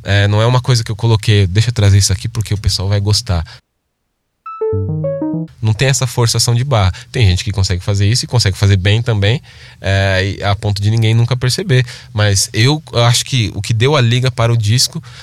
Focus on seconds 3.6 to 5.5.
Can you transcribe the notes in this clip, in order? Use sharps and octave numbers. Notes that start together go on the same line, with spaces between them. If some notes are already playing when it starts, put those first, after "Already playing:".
E6
A4
G2
D#3
C#5
D#4
E3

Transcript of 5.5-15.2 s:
Não tem essa forçação de barra. Tem gente que consegue fazer isso e consegue fazer bem também, é, a ponto de ninguém nunca perceber. Mas eu acho que o que deu a liga para o disco,